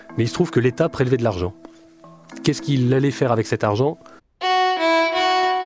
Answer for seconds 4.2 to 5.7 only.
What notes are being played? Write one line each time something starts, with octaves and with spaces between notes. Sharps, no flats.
F#4
E4
F#4